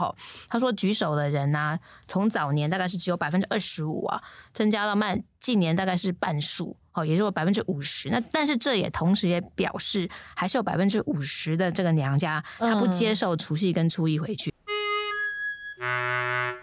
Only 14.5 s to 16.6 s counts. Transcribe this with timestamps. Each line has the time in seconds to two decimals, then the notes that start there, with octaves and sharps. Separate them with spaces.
14.67 G#4
15.11 G#6
15.79 B2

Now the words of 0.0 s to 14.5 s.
哈，他说举手的人呢、啊，从早年大概是只有百分之二十五啊，增加到慢近年大概是半数，哦，也就是百分之五十。那但是这也同时也表示，还是有百分之五十的这个娘家他不接受除夕跟初一回去。